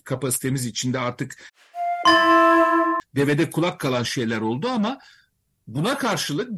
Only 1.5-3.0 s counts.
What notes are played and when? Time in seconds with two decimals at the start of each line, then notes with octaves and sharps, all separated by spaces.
1.75 F5
2.05 E4 C6 A6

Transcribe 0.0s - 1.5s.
kapasitemiz içinde artık